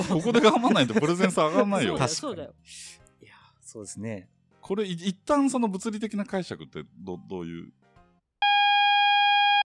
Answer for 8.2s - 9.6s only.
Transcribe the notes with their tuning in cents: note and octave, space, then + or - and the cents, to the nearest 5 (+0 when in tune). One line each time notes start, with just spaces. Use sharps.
G#5 -30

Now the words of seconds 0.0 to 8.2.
ここで頑張んないとプレゼンス上がんないよそうだ。よ、確かにそうだよ。いや、そうですね。これ、い一旦その物理的な解釈って、ど、どういう？